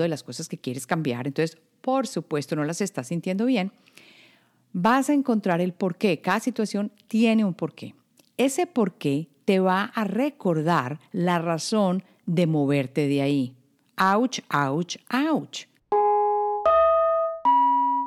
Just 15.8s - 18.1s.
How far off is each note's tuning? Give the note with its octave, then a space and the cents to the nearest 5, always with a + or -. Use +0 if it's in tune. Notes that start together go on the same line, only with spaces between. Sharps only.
G#4 +0 G#5 +0 C6 -40
E5 -5 D#6 +0
C#4 -40 B5 -30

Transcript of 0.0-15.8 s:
de las cosas que quieres cambiar, entonces por supuesto no las estás sintiendo bien, vas a encontrar el por qué. Cada situación tiene un porqué. Ese porqué te va a recordar la razón de moverte de ahí. Ouch, ouch, ouch.